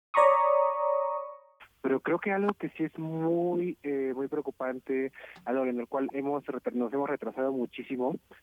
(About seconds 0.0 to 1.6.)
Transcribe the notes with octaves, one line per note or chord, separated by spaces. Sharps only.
C#5 D5 A#5 B5 C#6 D#6